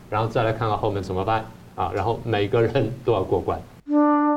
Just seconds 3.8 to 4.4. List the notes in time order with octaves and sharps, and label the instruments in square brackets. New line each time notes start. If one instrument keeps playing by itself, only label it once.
[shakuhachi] D4